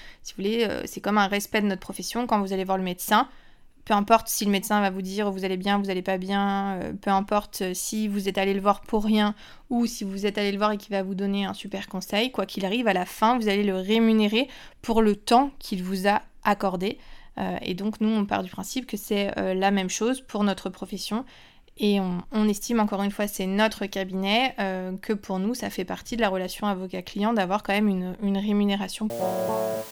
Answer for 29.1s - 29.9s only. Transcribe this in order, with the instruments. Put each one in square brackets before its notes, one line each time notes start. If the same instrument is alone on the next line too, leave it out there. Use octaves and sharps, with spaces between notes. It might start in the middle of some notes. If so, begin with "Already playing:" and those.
Already playing: [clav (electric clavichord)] A#2
[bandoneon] A2 [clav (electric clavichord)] F#3
[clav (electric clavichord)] A3